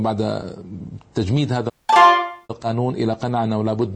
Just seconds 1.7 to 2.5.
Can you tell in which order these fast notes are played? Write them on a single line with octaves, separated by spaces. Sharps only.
A5 D5 F4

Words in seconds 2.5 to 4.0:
القانون إلى قناعة أنه لابد